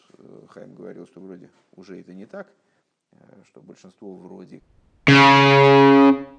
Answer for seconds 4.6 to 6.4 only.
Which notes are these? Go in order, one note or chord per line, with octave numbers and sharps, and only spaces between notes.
C#3